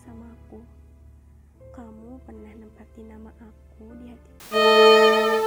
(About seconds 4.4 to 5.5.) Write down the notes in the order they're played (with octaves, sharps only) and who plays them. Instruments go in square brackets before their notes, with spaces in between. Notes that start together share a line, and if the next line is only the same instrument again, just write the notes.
[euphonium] A3 [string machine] A4 [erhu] D#5